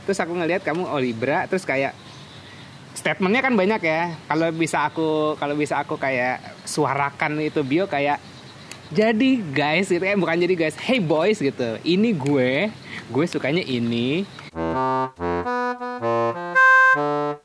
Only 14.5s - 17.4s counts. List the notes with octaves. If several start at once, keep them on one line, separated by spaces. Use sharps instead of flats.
E2
C3
F2
B3
B3
A#2
F3
C5
D3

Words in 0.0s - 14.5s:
Terus aku ngelihat kamu oh Libra terus kayak statementnya kan banyak ya. Kalau bisa aku kalau bisa aku kayak suarakan itu bio kayak jadi guys gitu kan bukan jadi guys hey boys gitu. Ini gue gue sukanya ini